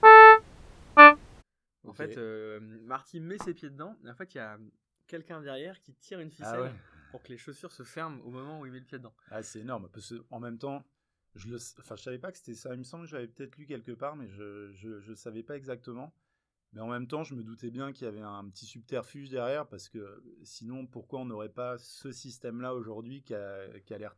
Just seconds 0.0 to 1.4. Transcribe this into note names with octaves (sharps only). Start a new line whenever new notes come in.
A4
D4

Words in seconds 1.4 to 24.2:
En fait, Marty met ses pieds dedans, et en fait, il y a quelqu'un derrière qui tire une ficelle Ah ouais. Pour que les chaussures se ferment au moment où il met le pied dedans. Ah, c'est énorme. Parce que, en même temps, je le, enfin, je savais pas que c'était ça. Il me semble que j'avais peut-être lu quelque part, mais je, je, je savais pas exactement. Mais en même temps, je me doutais bien qu'il y avait un petit subterfuge derrière, parce que sinon, pourquoi on n'aurait pas ce système-là aujourd'hui qui a, qui a l'air